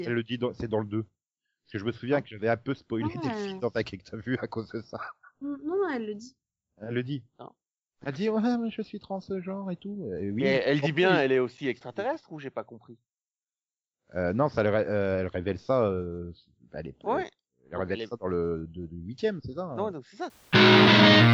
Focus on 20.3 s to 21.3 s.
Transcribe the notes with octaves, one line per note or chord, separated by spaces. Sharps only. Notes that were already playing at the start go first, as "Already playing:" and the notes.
A#2 G#3 D#4 F#4
A#2 G#3 D#4 E4
D#4
A#2